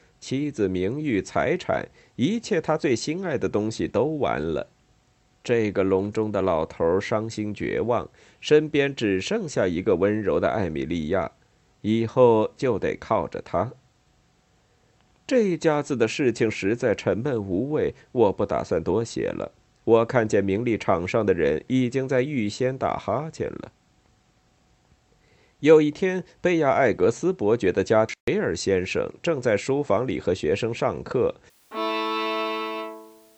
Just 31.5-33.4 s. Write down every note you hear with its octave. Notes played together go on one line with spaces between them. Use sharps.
A3 E4